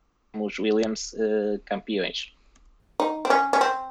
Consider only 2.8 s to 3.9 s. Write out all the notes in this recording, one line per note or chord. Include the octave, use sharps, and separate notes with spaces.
D#4
C4
C#4
C#4
C4